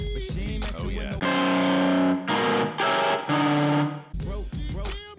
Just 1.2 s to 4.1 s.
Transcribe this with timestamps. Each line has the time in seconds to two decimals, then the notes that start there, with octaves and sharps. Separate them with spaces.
1.22 F#2 C5
2.29 G#2 B2 D#3 A#3
2.80 G4 G#4 A#4 C#5 E5
3.29 D3 D#4